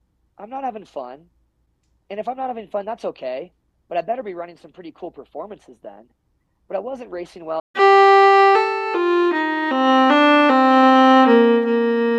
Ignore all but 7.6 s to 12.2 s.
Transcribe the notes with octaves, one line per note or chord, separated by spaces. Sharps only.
G4
A4
F4
D#4
C4
D4
C4
A#3
A#3